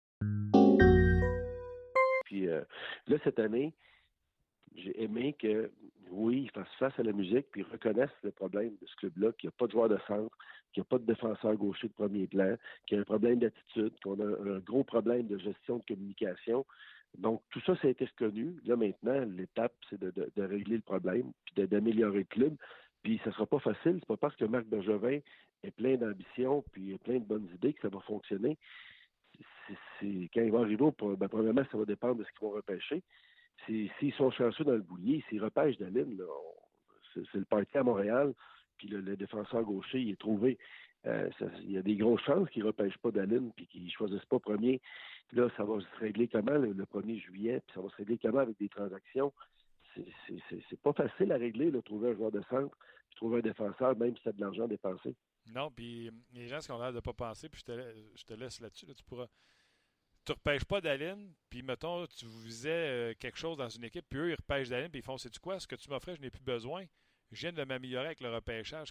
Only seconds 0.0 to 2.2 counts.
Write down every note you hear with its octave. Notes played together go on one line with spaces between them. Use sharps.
G#2
G#3 A#3 C4 C#4 F#4 G4
G#1 F2 A#3 F#4 G6 A#6
B4
C5 C6 C7